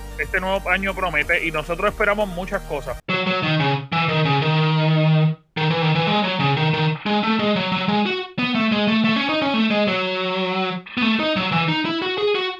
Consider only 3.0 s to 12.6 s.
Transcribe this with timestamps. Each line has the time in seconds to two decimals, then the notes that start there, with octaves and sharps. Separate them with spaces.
3.10 F#3
3.27 F#3
3.43 D#3
3.60 C#3
3.92 E3
4.09 D#3
4.25 C#3
4.42 D#3
5.57 D#3
5.71 E3
5.82 D#3
5.95 E3
6.07 G#3
6.24 F#3
6.40 C#3
6.57 D#3
6.74 D#3
7.06 G#3
7.23 A3
7.39 G#3
7.56 F#3
7.72 F#3
7.88 G#3
8.06 F#4
8.39 B3
8.55 A3
8.72 G#3
8.88 A3
9.04 A3
9.16 C#4
9.29 D#4
9.42 C#4
9.54 A3
9.71 G#3
9.88 F#3
10.97 B3
11.02 A3
11.19 D#4
11.36 F#3
11.52 E3
11.69 D#4
11.85 E4
12.02 F#4
12.18 G#4
12.35 F#4